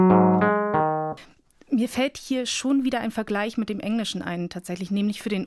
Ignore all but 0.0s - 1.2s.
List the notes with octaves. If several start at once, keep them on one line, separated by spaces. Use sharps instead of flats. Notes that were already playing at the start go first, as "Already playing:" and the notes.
Already playing: F#3
G#2
G#3
D#3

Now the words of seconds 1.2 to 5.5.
Mir fällt hier schon wieder ein Vergleich mit dem Englischen ein, tatsächlich, nämlich für den